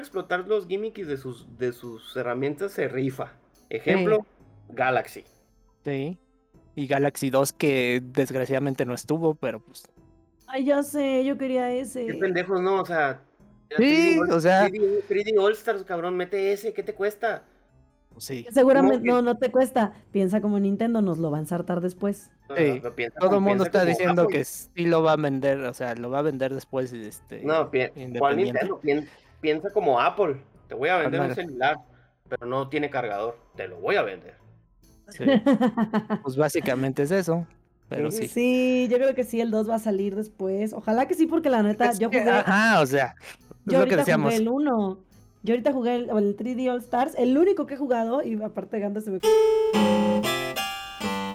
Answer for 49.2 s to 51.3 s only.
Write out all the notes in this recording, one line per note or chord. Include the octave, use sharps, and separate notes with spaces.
G#4 A4
G#2 F3 G3 C#4
C3 F4 D5 E5 G#5 D6
D5 F5 G5 G#5
G2 D4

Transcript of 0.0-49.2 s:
explotar los gimmicks de sus, de sus herramientas, se rifa. Ejemplo, Galaxy. Sí. Y Galaxy 2 que desgraciadamente no estuvo, pero pues... Ay, ya sé, yo quería ese. Qué pendejos, ¿no? O sea... Sí, o sea... 3D All Stars, cabrón, mete ese, ¿qué te cuesta? Seguramente no, no te cuesta. Piensa como Nintendo nos lo va a ensartar después. Sí, todo el mundo está diciendo que sí lo va a vender, o sea, lo va a vender después. Este, no, ¿cuál Nintendo? Piensa como Apple. Te voy a vender un celular, pero no tiene cargador. Te lo voy a vender. pues básicamente es eso. Pero sí. sí. yo creo que sí, el 2 va a salir después. Ojalá que sí, porque la neta, yo jugué. ajá, o sea, yo ahorita jugué el 1 yo ahorita jugué el, 3D All Stars, el único que he jugado, y aparte Ganda se me